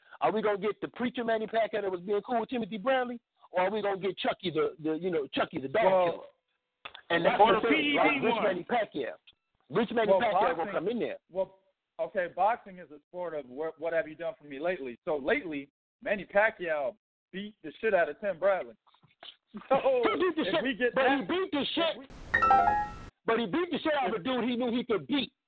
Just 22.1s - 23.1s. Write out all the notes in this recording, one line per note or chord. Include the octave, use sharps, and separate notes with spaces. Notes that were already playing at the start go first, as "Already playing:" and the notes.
A#6
E6
G5
F5
G#5